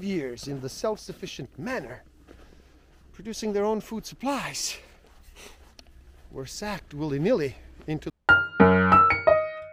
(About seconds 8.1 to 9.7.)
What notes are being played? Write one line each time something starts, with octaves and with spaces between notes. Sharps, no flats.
F6
F#2
E6
C#7
D#5